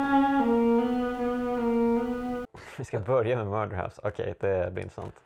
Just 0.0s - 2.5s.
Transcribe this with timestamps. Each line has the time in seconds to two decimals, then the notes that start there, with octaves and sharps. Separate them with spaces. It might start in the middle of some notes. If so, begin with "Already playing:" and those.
Already playing: C#4
0.40 A#3
0.79 B3
1.19 B3
1.57 A#3
1.97 B3